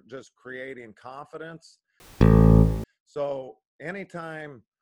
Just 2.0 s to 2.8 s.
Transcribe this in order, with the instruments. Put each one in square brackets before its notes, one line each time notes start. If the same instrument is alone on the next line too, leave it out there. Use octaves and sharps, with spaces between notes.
[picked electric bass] A1